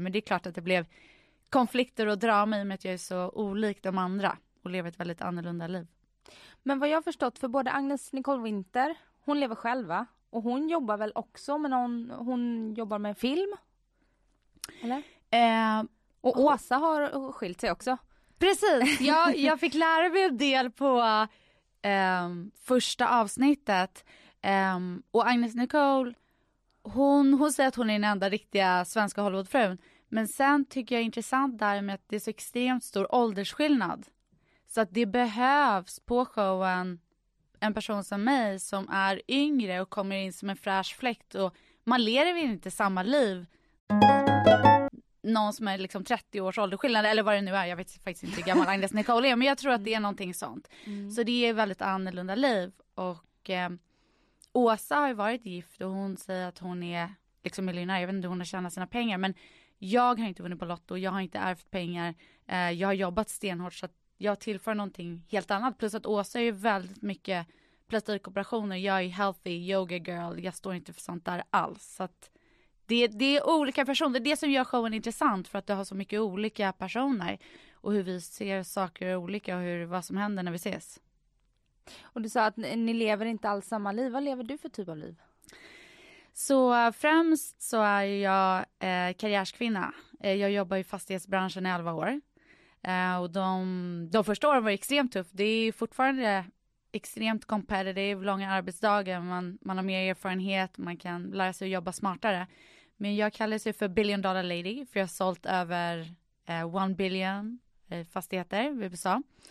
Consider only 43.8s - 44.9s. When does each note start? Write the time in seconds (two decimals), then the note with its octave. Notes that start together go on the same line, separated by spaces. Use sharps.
43.90 G#3
44.02 G#5
44.08 C#4
44.27 G#2 G#5
44.44 G#2 E5
44.51 F#5
44.63 C#4 A5